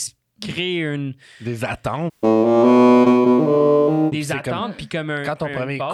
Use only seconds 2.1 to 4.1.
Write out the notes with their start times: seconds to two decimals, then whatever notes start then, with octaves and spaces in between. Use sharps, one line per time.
2.23 A2
2.44 A#2
2.64 B2
3.06 B2
3.26 B2
3.39 D#3
3.46 D3
3.88 D#3